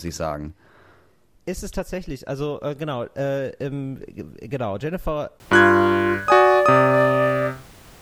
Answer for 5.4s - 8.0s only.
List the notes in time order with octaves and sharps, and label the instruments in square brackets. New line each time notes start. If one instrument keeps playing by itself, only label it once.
[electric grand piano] G2 F#6 G#6 [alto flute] F4
[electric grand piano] F#4 G#5 D#6 [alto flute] D5
[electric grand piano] C3 D#6